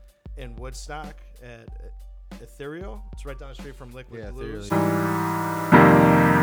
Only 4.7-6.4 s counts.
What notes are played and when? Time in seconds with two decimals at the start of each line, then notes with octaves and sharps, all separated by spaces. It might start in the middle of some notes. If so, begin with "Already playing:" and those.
Already playing: G#2 E3 G3
5.72 F2 C3 D#3 G3 A#3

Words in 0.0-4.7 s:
in Woodstock at Ethereal. It's right down the street from Liquid Yeah, Blues.